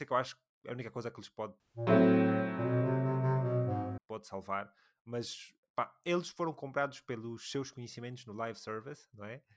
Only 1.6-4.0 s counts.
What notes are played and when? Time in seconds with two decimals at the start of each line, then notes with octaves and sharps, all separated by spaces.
1.77 A#2
1.87 A2 F#3 A3 C4 E4
2.58 A#2
2.64 B2
2.82 C3
3.03 C3
3.21 C3
3.41 B2
3.65 G#2